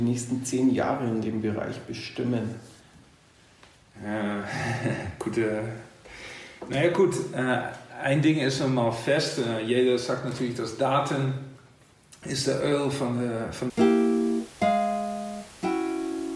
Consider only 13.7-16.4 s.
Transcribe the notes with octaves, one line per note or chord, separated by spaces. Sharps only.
A#3 E4 G4
G#3 F5
C#4 E4 F#4 G5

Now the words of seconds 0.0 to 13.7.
nächsten zehn Jahre in dem Bereich bestimmen? Äh, gute. Naja, gut, äh, ein Ding ist einmal fest. Äh, jeder sagt natürlich, dass Daten ist der Öl von der, von